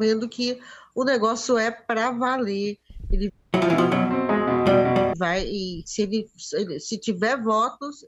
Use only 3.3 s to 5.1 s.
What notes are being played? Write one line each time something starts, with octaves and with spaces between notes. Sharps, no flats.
F#3 E4
F3
E3
B2
F3
B2 F#3
C4
G#3
B2
B2 G3
B2
G3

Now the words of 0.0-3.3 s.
vendo que o negócio é para valer. Ele